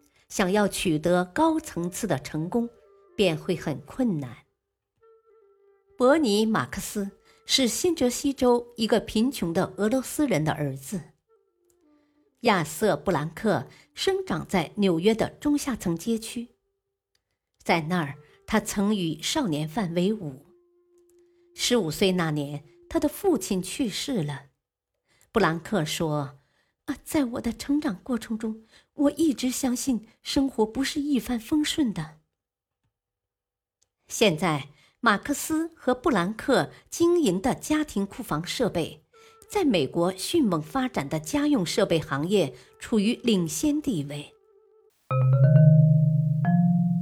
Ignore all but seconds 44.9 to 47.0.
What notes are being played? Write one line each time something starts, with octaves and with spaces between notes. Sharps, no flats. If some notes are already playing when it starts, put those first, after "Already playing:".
C3
C3
C#3
D#3
D#3
F3